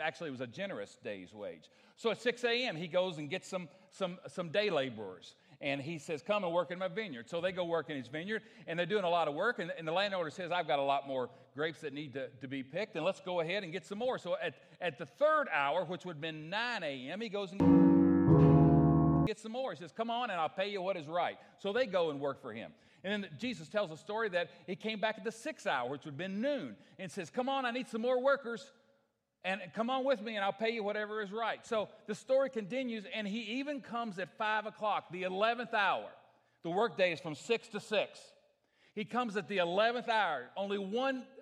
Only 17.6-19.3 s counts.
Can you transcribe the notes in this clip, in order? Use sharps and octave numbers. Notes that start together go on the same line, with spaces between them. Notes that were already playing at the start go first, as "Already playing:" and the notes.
Already playing: F#2 E3
D#2 C#3 E3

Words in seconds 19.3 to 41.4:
gets some more. He says, Come on, and I'll pay you what is right. So they go and work for him. And then Jesus tells a story that he came back at the sixth hour, which would have been noon, and says, Come on, I need some more workers. And come on with me, and I'll pay you whatever is right. So the story continues, and he even comes at five o'clock, the 11th hour. The workday is from 6 to 6. He comes at the 11th hour, only one